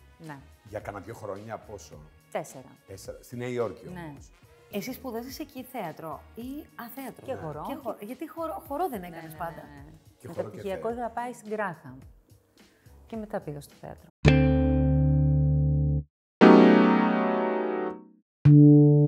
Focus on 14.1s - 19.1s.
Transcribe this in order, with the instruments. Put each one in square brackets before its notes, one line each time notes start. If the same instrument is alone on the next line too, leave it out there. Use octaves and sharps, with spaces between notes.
[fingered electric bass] D2 D3 F3 C4
[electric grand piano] F#3 A3 B3 C#4 D#4 G4
[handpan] D3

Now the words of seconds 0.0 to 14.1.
ναι. Για κάνα δύο χρόνια πόσο; Τέσσερα. Τέσσερα. Στη Νέα Υόρκη Ναι. όμως. Εσύ σπουδάζεις εκεί θέατρο ή αθέατρο; Και χορό. Και χο- Γιατί χορό, χορό δεν έκανες Ναι, ναι, πάντα. ναι, ναι. Και χορό και Μεταπτυχιακό θέατρο. είχα πάει στην Γκράχαμ. Και μετά πήγα στο θέατρο.